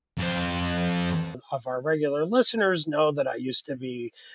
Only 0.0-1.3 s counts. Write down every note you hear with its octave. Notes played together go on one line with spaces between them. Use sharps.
F2 C5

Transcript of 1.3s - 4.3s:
of our regular listeners know that I used to be